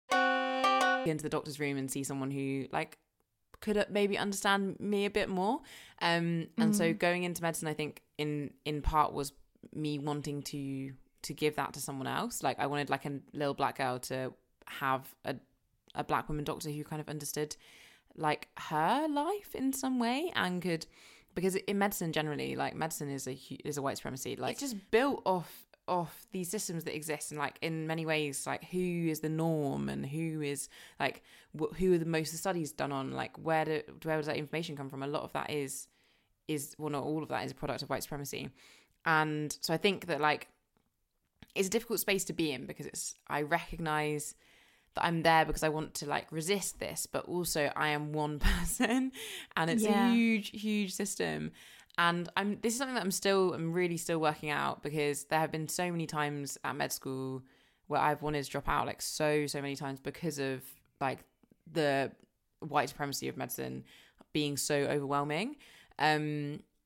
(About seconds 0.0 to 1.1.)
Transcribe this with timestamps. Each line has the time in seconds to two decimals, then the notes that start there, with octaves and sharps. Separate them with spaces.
0.11 C4 F#4
0.64 G4
0.81 F#4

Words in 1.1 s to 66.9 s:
into the doctor's room and see someone who like could maybe understand me a bit more. Um, and mm. so going into medicine, I think in in part was me wanting to to give that to someone else. Like I wanted like a little black girl to have a a black woman doctor who kind of understood like her life in some way and could because in medicine generally, like medicine is a is a white supremacy. Like it's just built off off these systems that exist and like in many ways like who is the norm and who is like wh- who are the most of the studies done on like where do where does that information come from? A lot of that is is well not all of that is a product of white supremacy. And so i think that like it's a difficult space to be in because it's i recognize that i'm there because i want to like resist this but also i am one person and it's Yeah. a huge huge system and i'm this is something that i'm still i'm really still working out because there have been so many times at med school where i've wanted to drop out like so so many times because of like the white supremacy of medicine being so overwhelming. Um